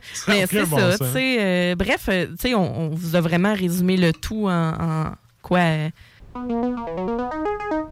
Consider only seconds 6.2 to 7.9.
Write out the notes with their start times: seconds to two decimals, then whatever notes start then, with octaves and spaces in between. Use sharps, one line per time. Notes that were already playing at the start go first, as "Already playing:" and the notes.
6.35 B3
6.49 A#3
6.63 B3
6.77 A#3
6.87 E3
6.97 F#3
7.08 A#3
7.19 B3
7.31 D#4
7.45 G#4
7.60 G#4
7.71 D#4